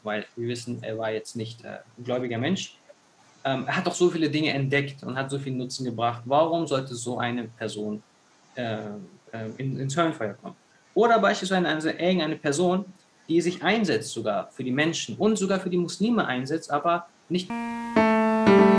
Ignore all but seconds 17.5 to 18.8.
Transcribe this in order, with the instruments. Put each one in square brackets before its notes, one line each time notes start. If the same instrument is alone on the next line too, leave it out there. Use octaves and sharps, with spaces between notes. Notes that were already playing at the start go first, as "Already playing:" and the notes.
Already playing: [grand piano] A#3
A3
G3
A3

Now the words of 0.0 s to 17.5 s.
Weil wir wissen, er war jetzt nicht äh, ein gläubiger Mensch. Ähm, er hat doch so viele Dinge entdeckt und hat so viel Nutzen gebracht. Warum sollte so eine Person äh, äh, in, ins Höllenfeuer kommen? Oder beispielsweise eine, irgendeine Person, die sich einsetzt sogar für die Menschen und sogar für die Muslime einsetzt, aber nicht